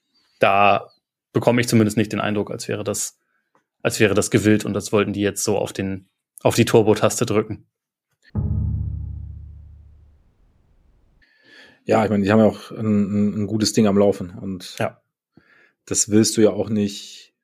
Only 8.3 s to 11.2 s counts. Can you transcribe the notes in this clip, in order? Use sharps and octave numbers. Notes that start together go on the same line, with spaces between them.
F1 D2 G#2 G#3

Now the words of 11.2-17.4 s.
Ja, ich meine, die haben ja auch ein, ein gutes Ding am Laufen und ja. das willst du ja auch nicht.